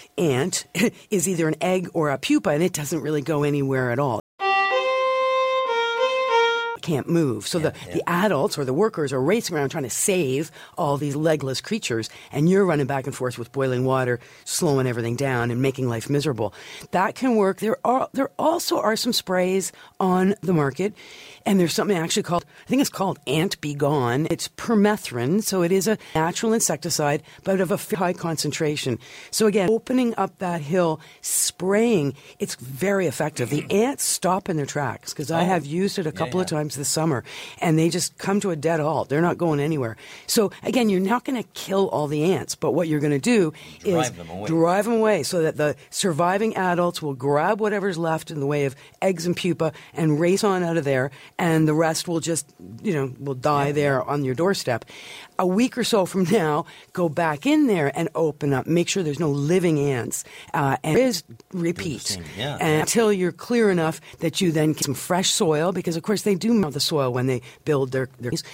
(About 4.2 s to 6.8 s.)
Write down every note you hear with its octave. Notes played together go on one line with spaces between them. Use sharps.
G4
C5
A#4
C5
A#4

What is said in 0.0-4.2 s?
ant is either an egg or a pupa, and it doesn't really go anywhere at all.